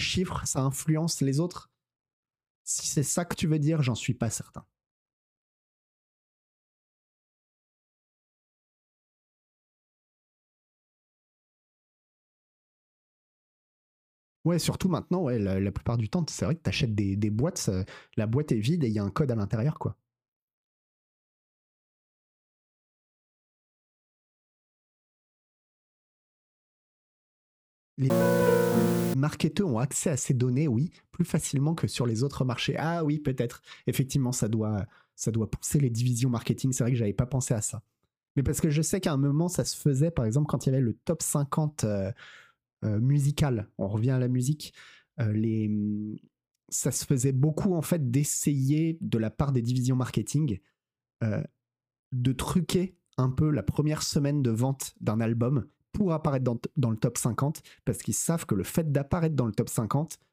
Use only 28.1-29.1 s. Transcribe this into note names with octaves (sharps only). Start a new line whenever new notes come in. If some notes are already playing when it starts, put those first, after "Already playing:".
Already playing: A#2 F3 C#5
B4
B4
A#4
A#2 F3